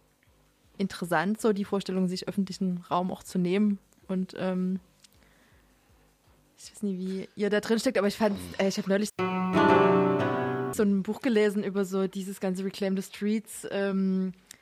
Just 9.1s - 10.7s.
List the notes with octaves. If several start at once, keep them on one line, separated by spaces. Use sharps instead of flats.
F#3
G2 E3 G#3 D4
C3 F#3 C4
C3 B3 C#4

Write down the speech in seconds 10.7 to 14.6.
so ein Buch gelesen über so dieses ganze Reclaim the Streets, ähm,